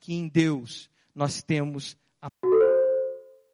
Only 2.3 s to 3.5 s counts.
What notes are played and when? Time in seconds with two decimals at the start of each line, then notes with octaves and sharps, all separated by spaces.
2.43 F#4
2.52 A4
2.61 C5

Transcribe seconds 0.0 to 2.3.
que em Deus nós temos a